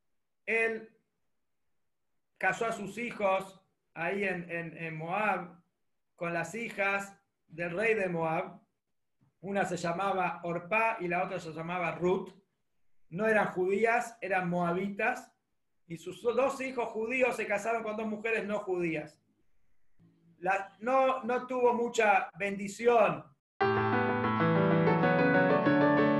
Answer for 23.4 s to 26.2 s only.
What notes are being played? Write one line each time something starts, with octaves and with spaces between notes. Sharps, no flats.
A2 G4
A2
B3
A2
A2
E3
G3
E3
F#3 A4
B3 C#5
C#3 B4
F#3 C#5
A3 D5
D3 C#5
A3 D5
A3 C#5